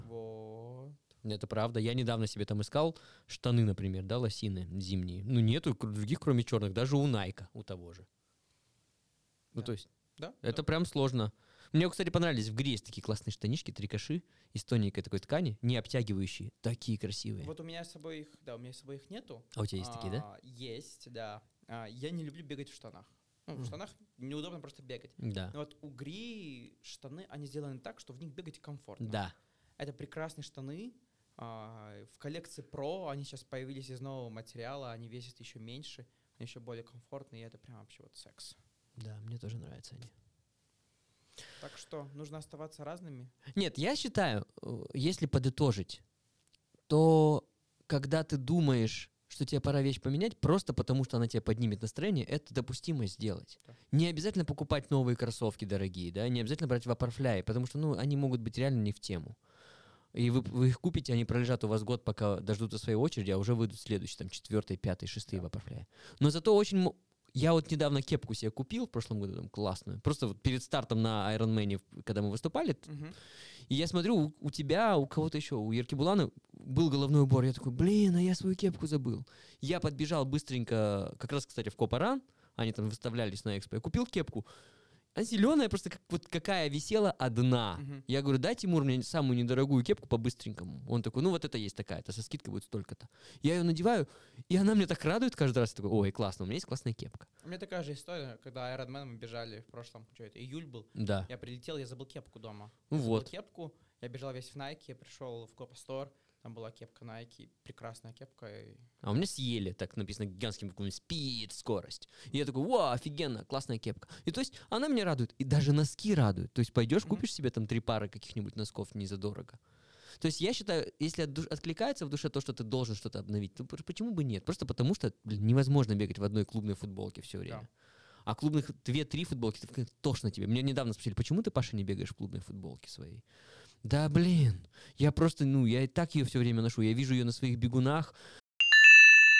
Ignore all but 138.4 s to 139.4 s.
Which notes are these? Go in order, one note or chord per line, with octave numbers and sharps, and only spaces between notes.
F7
A6
E7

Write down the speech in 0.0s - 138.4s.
Вот. Это правда. Я недавно себе там искал штаны, например, да, лосины зимние. Ну, нету других, кроме черных, даже у Найка, у того же. Ну, Да. то есть, Да? это прям сложно. Мне, кстати, понравились. В Гре есть такие классные штанишки, трикоши из тоненькой такой ткани, не обтягивающие, такие красивые. Вот у меня с собой их, да, у меня с собой их нету. А у тебя есть такие, да? А, Есть, да. А, я не люблю бегать в штанах. Ну, в штанах неудобно просто бегать. Да. Но вот у Гри штаны, они сделаны так, что в них бегать комфортно. Да. Это прекрасные штаны. А, в коллекции Pro они сейчас появились из нового материала, они весят еще меньше, они еще более комфортные, и это прям вообще вот секс. Да, мне тоже нравятся они. Так что нужно оставаться разными. Нет, я считаю, э, если подытожить, то когда ты думаешь, что тебе пора вещь поменять, просто потому что она тебе поднимет настроение, это допустимо сделать. Да. Не обязательно покупать новые кроссовки дорогие, да, не обязательно брать вапорфляи, потому что, ну, они могут быть реально не в тему. И вы, вы их купите, они пролежат у вас год, пока дождутся своей очереди, а уже выйдут следующие, там, четвертые, пятые, шестые Да. вапорфляи. Но зато очень... Я вот недавно кепку себе купил в прошлом году, там, классную. Просто вот перед стартом на Iron Man, когда мы выступали, Мгм. и я смотрю, у, у тебя, у кого-то еще, у Ерки Булана был головной убор. Я такой, блин, а я свою кепку забыл. Я подбежал быстренько, как раз, кстати, в Копаран, они там выставлялись на экспо. Я купил кепку. А зеленая просто как, вот какая висела одна. Мгм. Я говорю, дай, Тимур, мне самую недорогую кепку по-быстренькому. Он такой, ну вот это есть такая-то, со скидкой будет столько-то. Я ее надеваю, и она мне так радует каждый раз. Я такой, ой, классно, у меня есть классная кепка. У меня такая же история, когда Iron Man мы бежали в прошлом, что это, июль был, Да. Я прилетел, я забыл кепку дома. Ну Я забыл вот. кепку, я бежал весь в Nike, я пришел в Копа Стор, там была кепка Nike, прекрасная кепка. и- А у меня съели, так написано гигантским буквами, спид, скорость. И я такой, вау, офигенно, классная кепка. И то есть она меня радует, и даже носки радуют. То есть пойдешь, Мгм. купишь себе там три пары каких-нибудь носков не задорого. То есть я считаю, если от душ- откликается в душе то, что ты должен что-то обновить, то почему бы нет? Просто потому что блин, невозможно бегать в одной клубной футболке все время. Да. А клубных две-три футболки, ты тошно тебе. Меня недавно спросили, почему ты, Паша, не бегаешь в клубной футболке своей? Да, блин, я просто, ну, я и так ее все время ношу. Я вижу ее на своих бегунах,